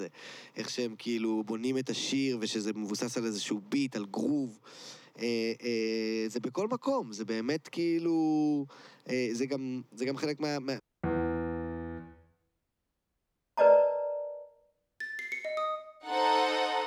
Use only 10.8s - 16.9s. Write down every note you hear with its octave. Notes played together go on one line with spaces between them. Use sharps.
E2
A#4 B4 D5 D#5 A5 A#5
A6
C7
C#7
D#5
D#6
D#4 A4 C5 F#5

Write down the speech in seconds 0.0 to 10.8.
זה. איך שהם כאילו בונים את השיר, ושזה מבוסס על איזשהו ביט, על גרוב. אה, אה, זה בכל מקום, זה באמת כאילו... אה, זה גם, זה גם חלק מה, מה,